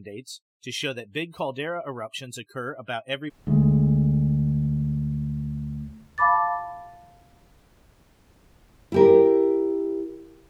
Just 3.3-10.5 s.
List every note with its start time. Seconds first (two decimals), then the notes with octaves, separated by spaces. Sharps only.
3.47 D2 G#3
6.18 F5 A5 B5 D6 A6
8.92 E4 G4 A#4